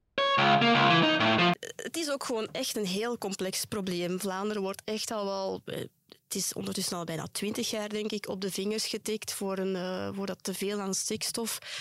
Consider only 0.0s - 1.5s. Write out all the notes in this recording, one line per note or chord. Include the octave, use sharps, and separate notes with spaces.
C#5
C#2
A#3
C#2
E3
D#4
A2
F3